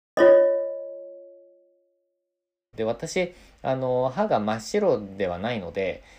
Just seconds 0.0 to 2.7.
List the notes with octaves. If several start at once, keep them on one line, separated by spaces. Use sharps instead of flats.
F4 C#5 D#5